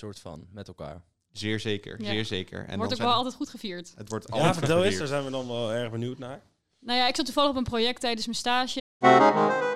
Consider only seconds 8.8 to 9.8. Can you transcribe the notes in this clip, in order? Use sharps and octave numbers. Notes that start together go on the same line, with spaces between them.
C3 A3 C4 F#4 E5 F#5
G#3 C#4 D#4 G#4
D#3 G#3
C5
B4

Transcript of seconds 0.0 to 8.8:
soort van, met elkaar. Zeer zeker, Ja. zeer zeker. En Wordt dan ook wel altijd goed gevierd. Het wordt ja, altijd vertel eens, gevierd. daar zijn we dan wel erg benieuwd naar. Nou ja, ik zat toevallig op een project tijdens mijn stage.